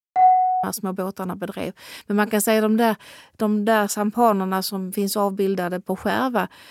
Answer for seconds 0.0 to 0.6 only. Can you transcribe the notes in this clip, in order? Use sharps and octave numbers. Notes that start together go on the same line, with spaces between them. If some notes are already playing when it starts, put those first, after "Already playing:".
F#5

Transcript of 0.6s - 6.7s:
här små båtarna bedrev. Men man kan säga att de där, de där sampanerna som finns avbildade på Skärva